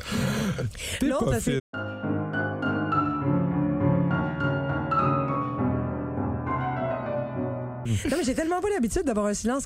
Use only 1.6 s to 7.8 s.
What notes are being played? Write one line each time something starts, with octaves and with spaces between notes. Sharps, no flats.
G#1 F6
G#2 D#3
G#1 F#6
G#2 D#3 F6
D2 E6
C#3 F3
D2
C#3 F3
D#2 F6
C#3 F#3 F6
D#2 F6
E6
C#3 F#3 D#6
E1 C#6
E2 B2 G3
E1
E2 B2 G3
C2 C6
F#5
B2 F#3 E5
D#5
C2 D5
B2 F#3